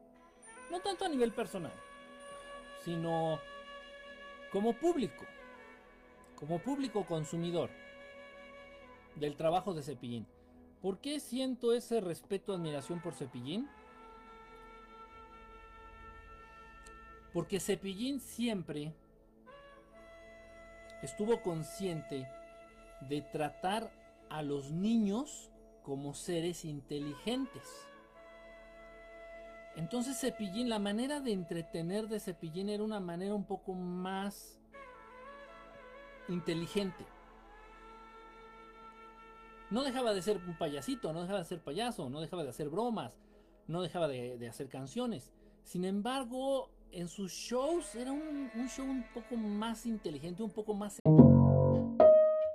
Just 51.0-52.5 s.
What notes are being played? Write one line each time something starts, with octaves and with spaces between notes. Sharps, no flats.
D#3
F#1
D#5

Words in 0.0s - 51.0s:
No tanto a nivel personal, sino como público. Como público consumidor del trabajo de Cepillín. ¿Por qué siento ese respeto, admiración por Cepillín? Porque Cepillín siempre estuvo consciente de tratar a los niños como seres inteligentes. Entonces Cepillín, la manera de entretener de Cepillín era una manera un poco más inteligente no dejaba de ser un payasito, no dejaba de ser payaso, no dejaba de hacer bromas, no dejaba de, hacer canciones. Sin embargo, en sus shows era un, show un poco más inteligente, un poco más